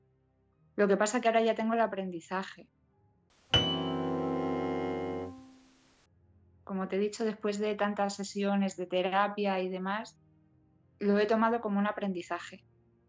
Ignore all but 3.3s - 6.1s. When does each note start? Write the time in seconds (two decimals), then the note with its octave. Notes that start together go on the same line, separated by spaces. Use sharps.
3.54 F#2 E3 C4 F#7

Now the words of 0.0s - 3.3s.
Lo que pasa que ahora ya tengo el aprendizaje.